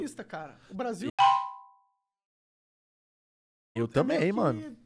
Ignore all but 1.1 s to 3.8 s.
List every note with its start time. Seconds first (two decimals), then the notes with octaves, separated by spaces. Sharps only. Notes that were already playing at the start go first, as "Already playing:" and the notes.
1.19 G5 B5 C6